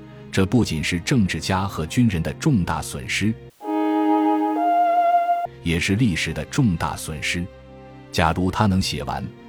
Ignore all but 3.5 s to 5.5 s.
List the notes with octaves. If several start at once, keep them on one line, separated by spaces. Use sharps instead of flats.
D#4 G#4
F5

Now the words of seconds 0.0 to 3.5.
这不仅是政治家和军人的重大损失，